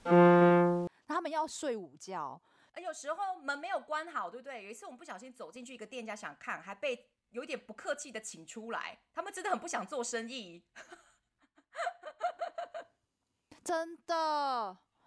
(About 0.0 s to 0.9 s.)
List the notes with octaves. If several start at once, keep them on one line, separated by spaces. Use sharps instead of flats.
F3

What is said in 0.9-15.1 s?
他们要睡午觉。而有时候门没有关好，对不对？有一次我们不小心走进去一个店家想看，还被有点不客气的请出来。他们真的很不想做生意。真的，